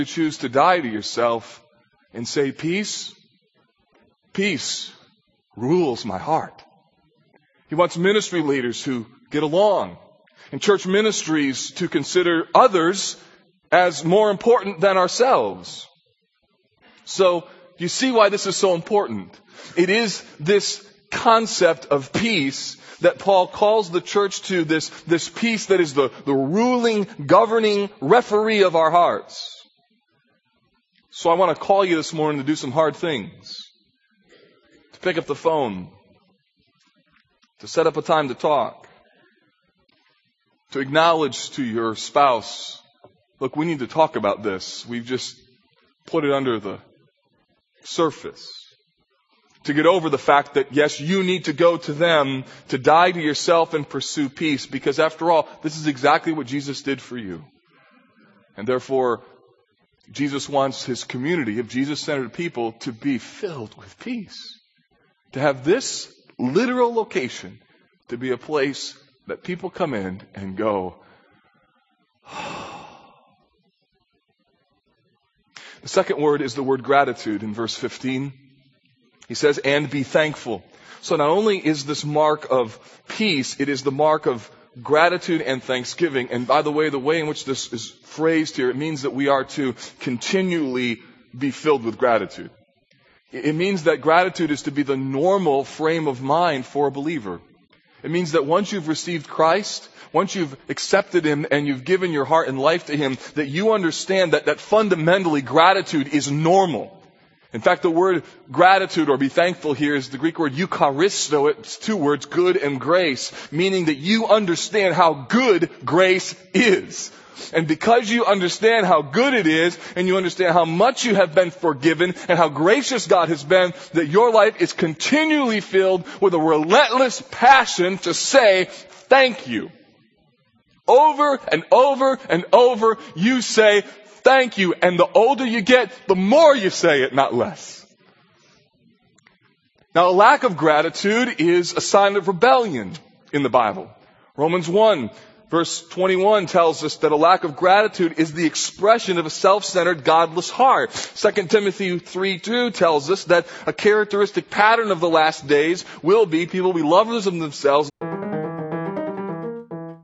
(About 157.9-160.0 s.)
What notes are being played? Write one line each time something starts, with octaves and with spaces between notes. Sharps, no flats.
E3
G3
G#3
D#3
E3
D#3
E3
G3
D#4
G3
G3
E3
A#3
E3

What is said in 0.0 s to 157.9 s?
to choose to die to yourself and say, peace, peace rules my heart. He wants ministry leaders who get along and church ministries to consider others as more important than ourselves. So you see why this is so important. It is this concept of peace that Paul calls the church to this, this peace that is the, the ruling, governing referee of our hearts. So I want to call you this morning to do some hard things. To pick up the phone. To set up a time to talk. To acknowledge to your spouse, look, we need to talk about this. We've just put it under the surface. to get over the fact that yes, you need to go to them to die to yourself and pursue peace because after all, this is exactly what Jesus did for you. And therefore, Jesus wants his community of Jesus-centered people to be filled with peace. To have this literal location to be a place that people come in and go, The second word is the word gratitude in verse 15. He says, and be thankful. So not only is this mark of peace, it is the mark of gratitude and thanksgiving. And by the way, the way in which this is phrased here, it means that we are to continually be filled with gratitude. It means that gratitude is to be the normal frame of mind for a believer. It means that once you've received Christ, once you've accepted Him and you've given your heart and life to Him, that you understand that, that fundamentally gratitude is normal. In fact, the word gratitude or be thankful here is the Greek word eucharisto. It's two words, good and grace, meaning that you understand how good grace is. And because you understand how good it is, and you understand how much you have been forgiven, and how gracious God has been, that your life is continually filled with a relentless passion to say, thank you. Over and over and over, you say, thank you. And the older you get, the more you say it, not less. Now, a lack of gratitude is a sign of rebellion in the Bible. Romans 1 verse 21 tells us that a lack of gratitude is the expression of a self-centered, godless heart. 2 Timothy 3 2 tells us that a characteristic pattern of the last days will be people will be lovers of themselves,